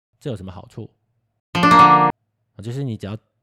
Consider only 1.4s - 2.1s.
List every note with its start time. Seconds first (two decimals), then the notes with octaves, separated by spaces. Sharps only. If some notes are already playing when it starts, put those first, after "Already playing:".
1.55 F3
1.63 D4
1.71 A#3
1.79 D3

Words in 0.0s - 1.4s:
这有什么好处？